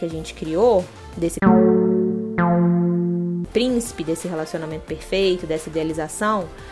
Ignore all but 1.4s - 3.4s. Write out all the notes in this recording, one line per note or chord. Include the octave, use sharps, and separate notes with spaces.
G3
F#3 A3
F3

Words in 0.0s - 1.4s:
a gente criou, desse